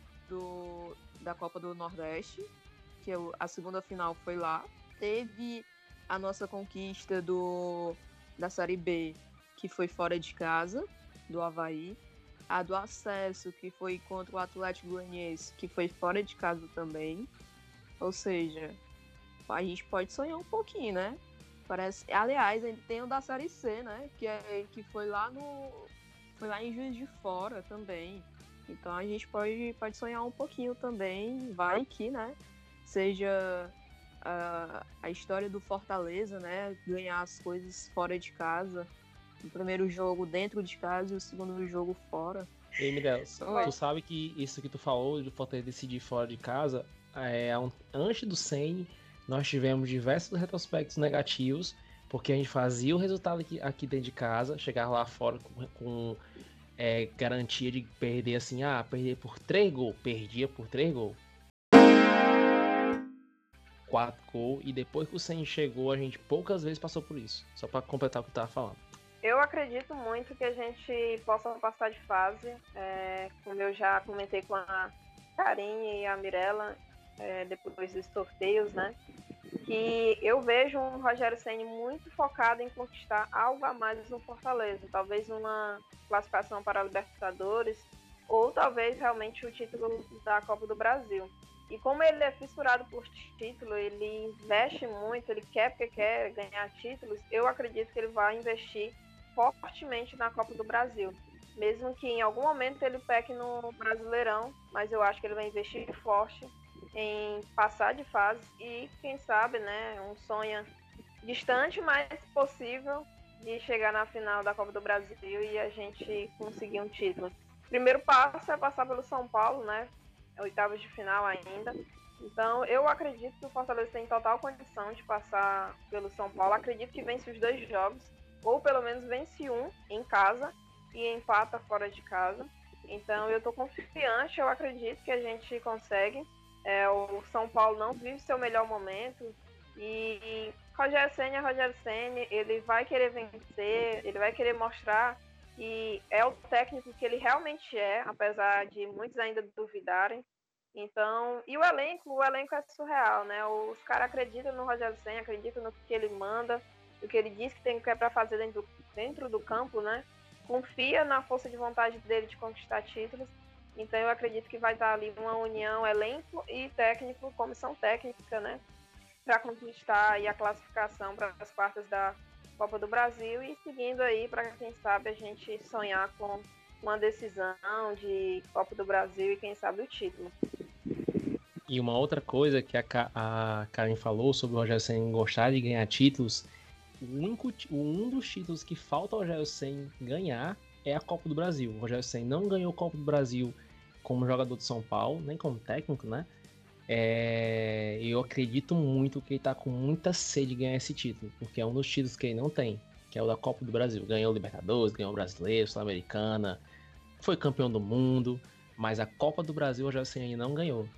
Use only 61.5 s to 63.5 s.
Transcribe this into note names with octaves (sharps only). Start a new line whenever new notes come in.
G#3 A#3 C4 D#4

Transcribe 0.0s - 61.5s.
do, da Copa do Nordeste, que eu- a segunda final foi lá. Teve a nossa conquista do, da Série B, que foi fora de casa, do Havaí. A do acesso, que foi contra o Atlético Goianiense, que foi fora de casa também. Ou seja, a gente pode sonhar um pouquinho, né? Parece, aliás, ainda tem o da Série C, né? Que, é, que foi lá no. Foi lá em Juiz de Fora também. Então a gente pode, pode sonhar um pouquinho também, vai que, né? Seja a, a história do Fortaleza, né? Ganhar as coisas fora de casa. O primeiro jogo dentro de casa e o segundo jogo fora. Ei, Miguel, tu sabe que isso que tu falou de Fortaleza decidir fora de casa, é, um- antes do Senni, nós tivemos diversos retrospectos negativos, porque a gente fazia o resultado aqui, aqui dentro de casa, chegava lá fora com, com, é, garantia de perder assim, ah, perder por 3 gols, perdia por 3 gols,